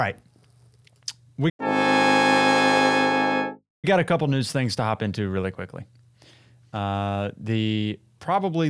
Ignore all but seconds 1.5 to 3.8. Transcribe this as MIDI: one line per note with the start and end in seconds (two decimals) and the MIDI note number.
1.62 3.50 32
1.62 3.50 44
1.62 3.50 60
1.62 3.50 69
1.62 3.50 80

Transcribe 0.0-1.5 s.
right. We